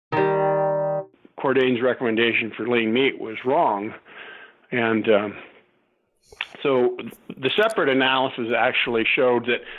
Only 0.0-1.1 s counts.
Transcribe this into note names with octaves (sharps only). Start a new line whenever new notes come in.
D#3 G3